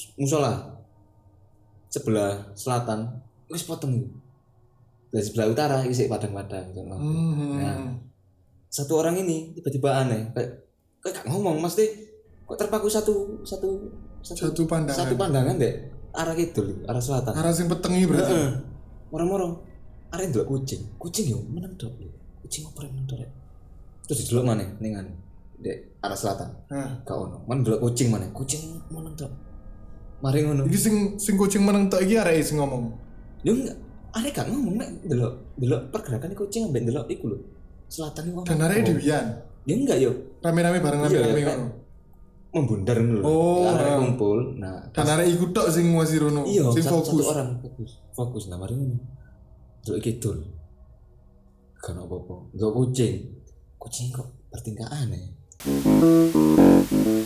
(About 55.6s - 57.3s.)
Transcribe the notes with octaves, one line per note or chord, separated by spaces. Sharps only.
C#2
G#1
E3
D#2
F#1
G#1
A2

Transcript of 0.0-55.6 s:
musola. Sebelah selatan wis potong. Dari sebelah utara isi padang-padang gitu. Hmm. Nah, satu orang ini tiba-tiba aneh kayak kayak gak ngomong mesti kok terpaku satu satu Satu pandangan. satu pandangan deh arah kidul arah selatan Arah sing petengi berarti. Heeh. Arek ndelok kucing. Kucing yo meneng tok lho. Kucing apa yang meneng tok rek. Terus didelok maneh ning anu dek arah selatan. Nah, Gak ono. Man ndelok kucing maneh. Kucing meneng tok. Mari ngono. iki sing sing kucing meneng tok iki arek sing ngomong. Yo enggak. Arek gak ngomong nek ndelok ndelok pergerakan kucing ambek ndelok iku lho. Selatan iku. Dan arek dhewean. Ya enggak yo. Rame-rame bareng Iya, rame-rame ngono. Membundar ngono lho. Oh, arek kumpul. Nah, Dan arek iku tok sing nguasai rono. iya sing fokus. satu orang fokus fokus nah mari ngono delok kidul kan apa-apa. Delok kucing. Kucing kok bertingkah aneh